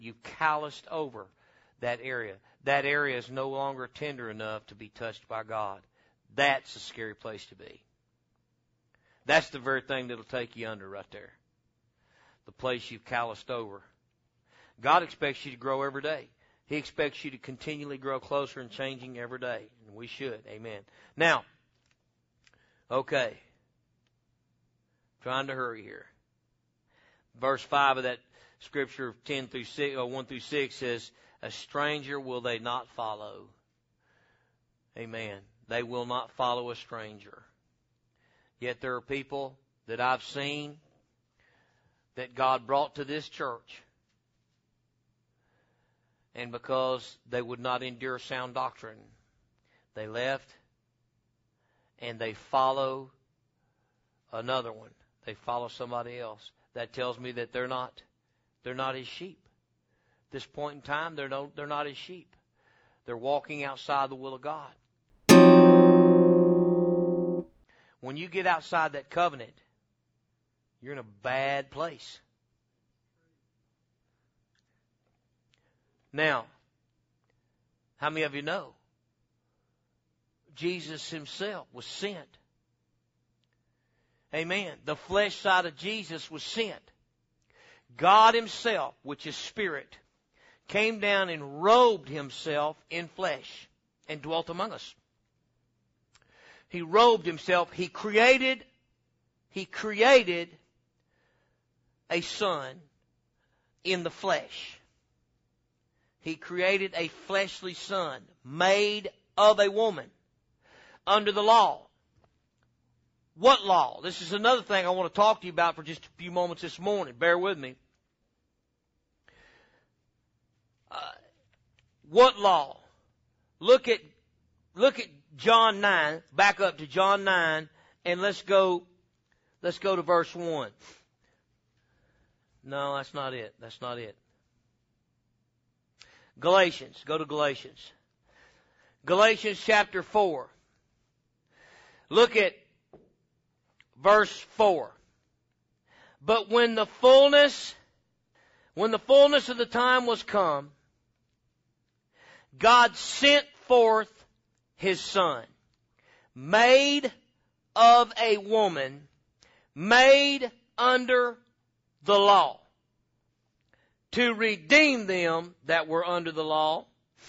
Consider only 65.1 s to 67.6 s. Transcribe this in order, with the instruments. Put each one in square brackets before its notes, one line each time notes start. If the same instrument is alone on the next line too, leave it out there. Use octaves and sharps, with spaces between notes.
[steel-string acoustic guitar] F3 F#3 C4 D#4